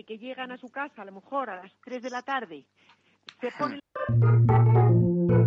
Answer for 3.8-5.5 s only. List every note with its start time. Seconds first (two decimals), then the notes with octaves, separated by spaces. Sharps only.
3.95 C5 D5
4.09 A#2
4.22 G#4 A#4
4.49 A#2 G4 A4
4.66 A4
4.75 F#4 G#4
4.89 F3
5.29 A#2 A4 B4